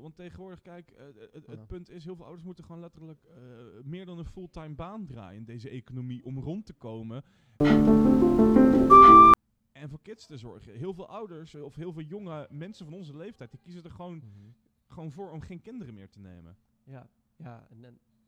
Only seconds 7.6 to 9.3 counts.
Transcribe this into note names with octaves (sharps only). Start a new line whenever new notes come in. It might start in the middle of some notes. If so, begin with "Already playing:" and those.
Already playing: D3
A3
A3
C4
F4
A3
C4
C4
G4 D6
A2